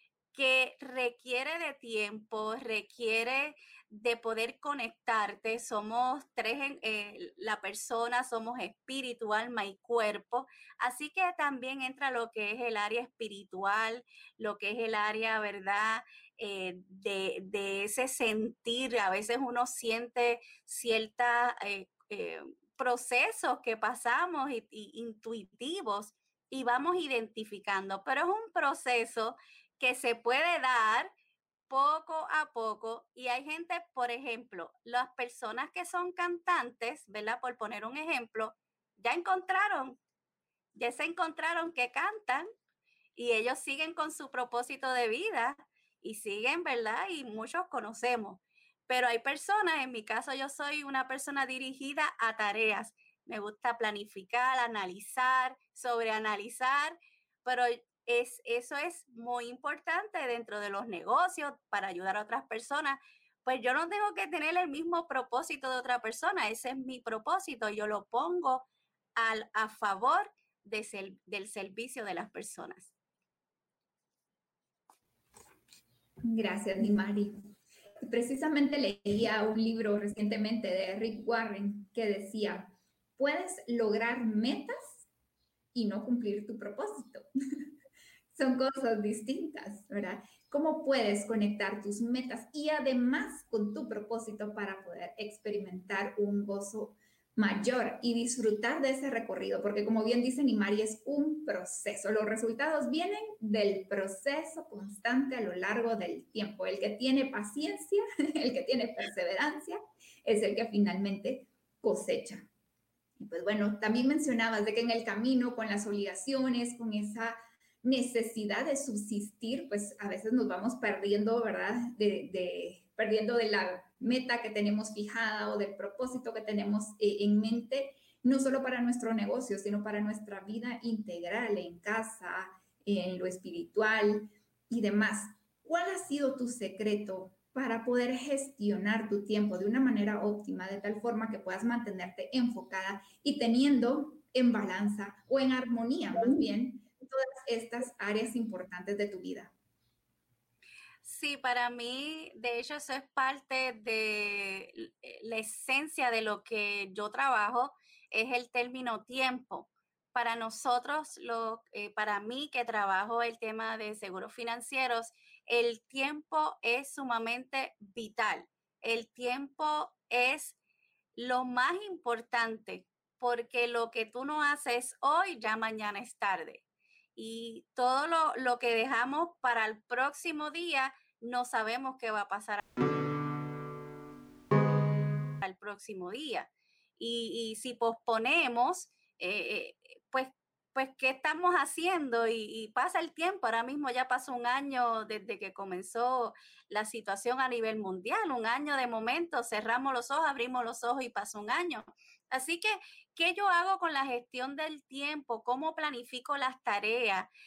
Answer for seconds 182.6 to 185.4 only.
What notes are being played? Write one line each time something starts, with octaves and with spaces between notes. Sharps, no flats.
B2 D3
D3 G#3 B3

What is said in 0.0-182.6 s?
que requiere de tiempo, requiere de poder conectarte. Somos tres, en, eh, la persona, somos espíritu, alma y cuerpo. Así que también entra lo que es el área espiritual, lo que es el área, ¿verdad? Eh, de, ese sentir. A veces uno siente ciertos eh, procesos que pasamos y, intuitivos y vamos identificando, pero es un proceso que se puede dar poco a poco y hay gente, por ejemplo, las personas que son cantantes, ¿verdad? Por poner un ejemplo, ya encontraron, ya se encontraron que cantan y ellos siguen con su propósito de vida y siguen, ¿verdad? Y muchos conocemos. Pero hay personas, en mi caso yo soy una persona dirigida a tareas. Me gusta planificar, analizar, sobreanalizar, pero es, eso es muy importante dentro de los negocios para ayudar a otras personas. Pues yo no tengo que tener el mismo propósito de otra persona, ese es mi propósito, yo lo pongo al, a favor de del servicio de las personas. Gracias, Dimari. Precisamente leía un libro recientemente de Rick Warren que decía, puedes lograr metas y no cumplir tu propósito. son cosas distintas, ¿verdad? ¿Cómo puedes conectar tus metas y además con tu propósito para poder experimentar un gozo mayor y disfrutar de ese recorrido? Porque como bien dice Nimari, es un proceso. Los resultados vienen del proceso constante a lo largo del tiempo. El que tiene paciencia, el que tiene perseverancia, es el que finalmente cosecha. Y pues bueno, también mencionabas de que en el camino, con las obligaciones, con esa necesidad de subsistir, pues a veces nos vamos perdiendo, ¿verdad? De, perdiendo de la meta que tenemos fijada o del propósito que tenemos eh, en mente, no solo para nuestro negocio, sino para nuestra vida integral en casa, en lo espiritual y demás. ¿Cuál ha sido tu secreto para poder gestionar tu tiempo de una manera óptima, de tal forma que puedas mantenerte enfocada y teniendo en balanza o en armonía más bien todas estas áreas importantes de tu vida? Sí, para mí, de hecho, eso es parte de la esencia de lo que yo trabajo, es el término tiempo. Para nosotros, lo, eh, para mí que trabajo el tema de seguros financieros, el tiempo es sumamente vital. El tiempo es lo más importante porque lo que tú no haces hoy, ya mañana es tarde y todo lo, que dejamos para el próximo día, no sabemos qué va a pasar